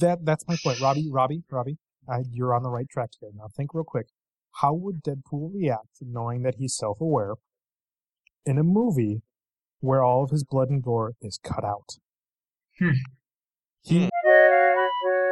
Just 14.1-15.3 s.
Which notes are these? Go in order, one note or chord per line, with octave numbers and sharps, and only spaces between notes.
F5
F#4 C#5 D#5
F5
B5
F#4 C#5